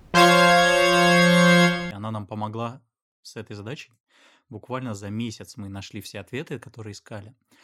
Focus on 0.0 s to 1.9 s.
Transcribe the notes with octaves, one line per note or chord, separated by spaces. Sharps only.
F3 C5 C#5 F5 G#6